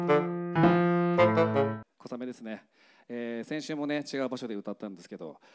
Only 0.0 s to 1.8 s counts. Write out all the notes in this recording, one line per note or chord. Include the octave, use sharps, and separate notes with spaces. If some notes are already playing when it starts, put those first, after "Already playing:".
Already playing: F3
D3
E3
F3
A2 F3
E3
C#3